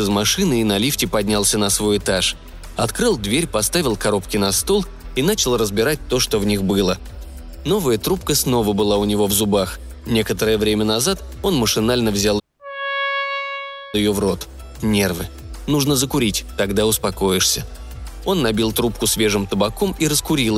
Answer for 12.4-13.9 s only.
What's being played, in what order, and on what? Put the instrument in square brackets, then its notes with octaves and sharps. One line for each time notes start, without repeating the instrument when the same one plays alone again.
[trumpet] C#5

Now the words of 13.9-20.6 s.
ее в рот. Нервы. Нужно закурить, тогда успокоишься. Он набил трубку свежим табаком и раскурил